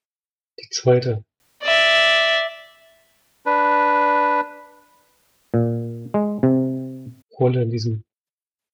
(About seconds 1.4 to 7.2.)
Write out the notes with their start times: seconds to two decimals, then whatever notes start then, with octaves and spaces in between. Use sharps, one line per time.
1.63 D5 E5
3.46 D4 B4
5.54 A#2
6.14 G#3
6.43 C3